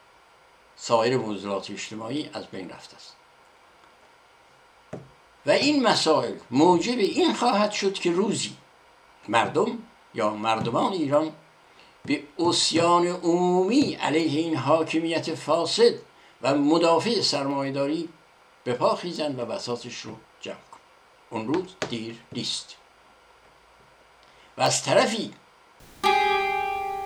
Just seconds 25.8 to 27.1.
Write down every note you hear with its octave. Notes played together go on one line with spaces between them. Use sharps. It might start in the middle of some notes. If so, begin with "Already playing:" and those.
G4 G#4